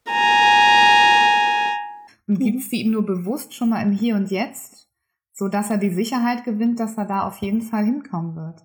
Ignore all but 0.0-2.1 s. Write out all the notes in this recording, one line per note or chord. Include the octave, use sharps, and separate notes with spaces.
G#5 A#5